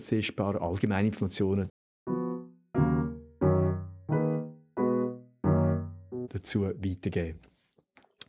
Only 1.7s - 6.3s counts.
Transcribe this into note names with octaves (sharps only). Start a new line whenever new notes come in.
F3 B3 F#4
D#2 C#3 F#3 A#3
F#2 D#3 F#3 C#4
D#3 A#3 D#4 G#4 B4
B2 G#3 B3 F#4 B4
F#2 D#3 A#3 C#4
B2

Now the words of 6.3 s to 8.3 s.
dazu weitergeben.